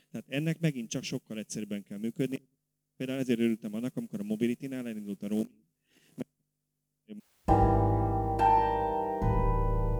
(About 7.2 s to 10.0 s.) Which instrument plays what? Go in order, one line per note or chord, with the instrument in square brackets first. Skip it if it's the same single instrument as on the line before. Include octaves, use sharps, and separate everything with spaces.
[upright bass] G#1 [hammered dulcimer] D#3 E3 G3
[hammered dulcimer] A#4 G5 A5
[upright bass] D1 A1 [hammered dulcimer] B4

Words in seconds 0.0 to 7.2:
Tehát ennek megint csak sokkal egyszerűbben kell működni. Például ezért örültem annak, amikor a Mobility-nál elindult a roam,